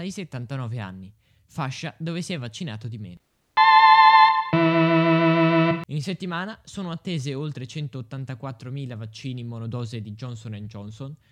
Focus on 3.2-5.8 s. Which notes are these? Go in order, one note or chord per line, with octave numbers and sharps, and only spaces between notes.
A5 C6
E3